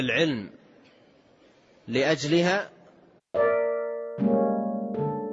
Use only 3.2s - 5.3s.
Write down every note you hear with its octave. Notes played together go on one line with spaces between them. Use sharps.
A#4 D5 E5
G3 G#3 A#3 C#4
D3 A4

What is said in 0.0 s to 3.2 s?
العلم لأجلها